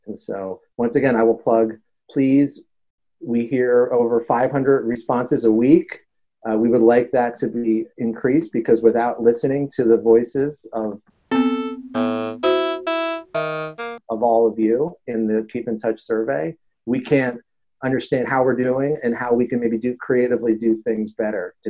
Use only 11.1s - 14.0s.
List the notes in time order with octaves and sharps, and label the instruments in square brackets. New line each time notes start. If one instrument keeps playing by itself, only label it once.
[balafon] B3 C4 [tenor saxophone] A4
[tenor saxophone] A2 [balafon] B3
[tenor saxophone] E4 [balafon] F#4 C5
[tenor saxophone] E4
[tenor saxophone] D#3 [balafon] E5
[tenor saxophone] A#3